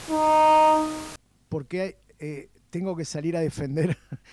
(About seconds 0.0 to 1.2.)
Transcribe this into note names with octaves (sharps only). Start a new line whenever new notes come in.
D#4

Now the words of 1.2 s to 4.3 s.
porque eh, tengo que salir a defender